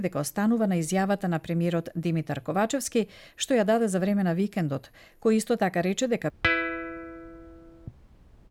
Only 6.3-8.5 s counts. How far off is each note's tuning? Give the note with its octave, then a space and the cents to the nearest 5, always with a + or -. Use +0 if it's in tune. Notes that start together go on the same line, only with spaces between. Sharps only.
E4 +10 B4 +25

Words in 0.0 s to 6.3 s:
дека останува на изјавата на премиерот Димитар Ковачевски, што ја даде за време на викендот, кој исто така рече дека